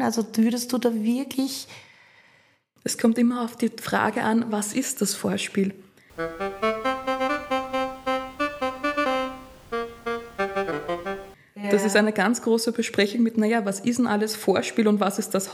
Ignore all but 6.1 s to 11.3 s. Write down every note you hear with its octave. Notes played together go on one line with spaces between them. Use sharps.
E3
G3
A3
C4
C4
C4
D4
C4
C4
C4
D4
C4
D4
D4
C4
A#3
A#3
G3
G3
E3
D3
F3
G3